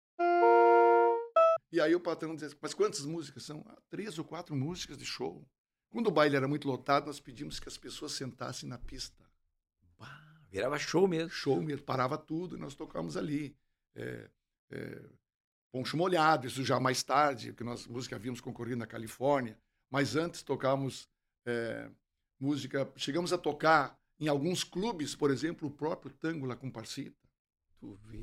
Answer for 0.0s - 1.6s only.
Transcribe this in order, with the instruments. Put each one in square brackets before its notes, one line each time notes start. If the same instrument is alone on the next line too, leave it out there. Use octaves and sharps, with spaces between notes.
[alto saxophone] F4
[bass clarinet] A#4
[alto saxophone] E5